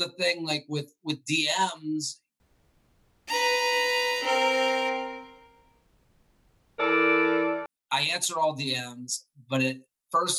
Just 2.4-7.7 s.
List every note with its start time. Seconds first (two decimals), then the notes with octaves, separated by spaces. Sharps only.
3.28 B4 A#5
4.23 C4 A#4
6.79 E3 A4 A#4 D5